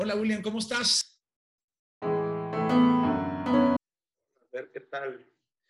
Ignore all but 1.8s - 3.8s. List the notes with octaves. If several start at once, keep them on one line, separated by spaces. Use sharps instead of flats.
A2 E3 G#3
A2 E3 A3
B3
F#2 D3
B3
D3 C#4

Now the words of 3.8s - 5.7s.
A ver, ¿qué tal?